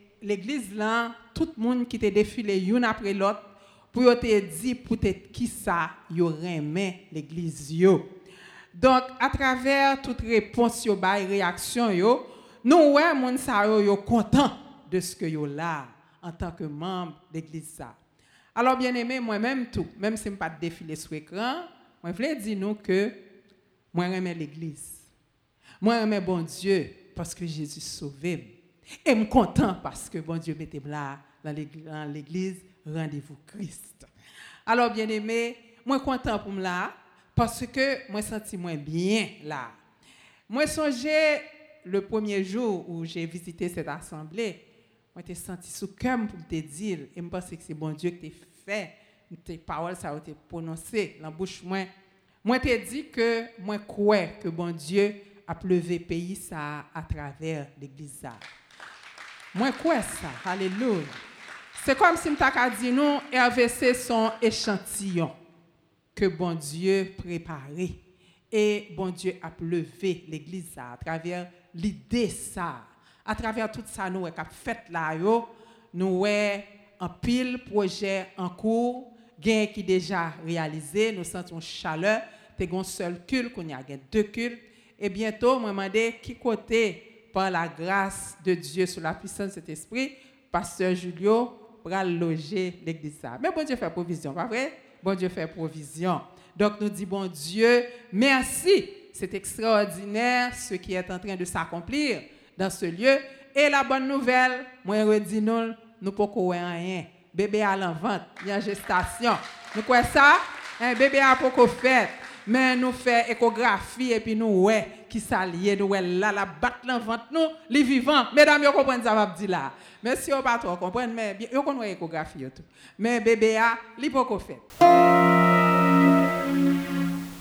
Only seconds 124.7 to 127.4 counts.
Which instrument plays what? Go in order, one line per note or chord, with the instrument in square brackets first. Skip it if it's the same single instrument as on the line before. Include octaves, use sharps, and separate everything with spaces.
[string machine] F3 C#4 [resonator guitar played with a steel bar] F4 [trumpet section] A#4 D#5 E5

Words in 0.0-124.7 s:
l'église là, tout le monde qui était défilé une après l'autre pour te dire peut-être qui ça aimé l'église. Donc à travers toute réponse yo réaction yo, nous ouais moun sa yo, yo content de ce que yo là en tant que membre d'église. Alors bien aimé, moi-même tout, même si je pas défiler sur l'écran, moi je voulais dire nous que moi j'aime l'église. Moi j'aime bon Dieu parce que Jésus sauvé. Et suis content parce que bon Dieu m'était là dans l'église rendez-vous Christ. Alors bien aimé, moi content pour me là parce que moi senti moins bien là. Moi songé le premier jour où j'ai visité cette assemblée, moi t'ai senti sous cœur pour te dire et je pense que c'est bon Dieu qui t'a fait. Tes paroles ça a été prononcé la bouche. Moi moi t'ai dit que moi crois que bon Dieu a pleuvé pays à travers l'église moi crois ça. Alléluia. C'est comme si m't'a dit nous RVC son échantillon que bon Dieu préparé. Et bon Dieu a levé l'église à travers l'idée ça. À travers tout ça, nous avons fait là, nous avons un pile projet en cours, gain qui déjà réalisé, nous sentons chaleur, t'es un seul culte, qu'on y a deux cultes. Et bientôt, moi, demandé qui côté, par la grâce de Dieu, sous la puissance de cet esprit, pasteur Julio pour loger l'église. Mais bon Dieu fait provision, pas vrai? Bon Dieu fait provision. Donc nous disons, bon Dieu, merci. C'est extraordinaire ce qui est en train de s'accomplir dans ce lieu. Et la bonne nouvelle, moi, je dis nous, nous pouvons rien. Bébé à l'envente, il y a gestation. Nous quoi ça? Un bébé a pas fait. Mais nous faisons échographie et puis nous, ouais, qui s'allie, nous, ouais, là, la batte l'envente, nous, les vivants. Mesdames, vous comprenez ça, va là. Mais si vous pas trop comprendre, mais vous connaissez l'échographie tout. Mais bébé a, il pas fait.